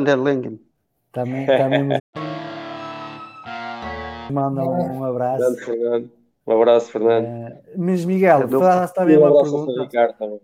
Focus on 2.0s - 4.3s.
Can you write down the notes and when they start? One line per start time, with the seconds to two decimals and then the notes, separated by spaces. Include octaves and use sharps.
2.16 A2 D3 D#3 E4 C#5 F5
2.75 E6
3.46 A#2 F5 F#5
3.82 D#2 A3 C#5 B6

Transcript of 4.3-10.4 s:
manda um abraço. Fernando. Um abraço, Fernando. Uh, mas Miguel, falaste também uma pergunta.